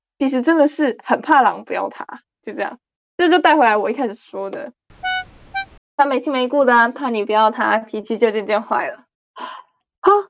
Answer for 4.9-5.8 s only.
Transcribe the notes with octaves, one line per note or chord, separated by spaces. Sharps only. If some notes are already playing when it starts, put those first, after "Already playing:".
F#5
G5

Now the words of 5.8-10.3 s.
他没亲没故的，怕你不要他，脾气就渐渐坏了。好，